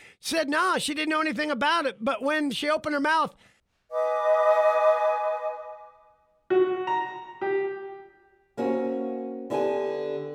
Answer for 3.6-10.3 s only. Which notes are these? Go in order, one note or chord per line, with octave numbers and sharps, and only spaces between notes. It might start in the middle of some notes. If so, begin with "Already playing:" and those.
B4 D#5 G#5 D6
F#4
A#5
G4
A#3 C4 C#4 F#4
D3 B3 D4 G4 F#5 G#5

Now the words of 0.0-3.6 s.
Said, nah, she didn't know anything about it. But when she opened her mouth,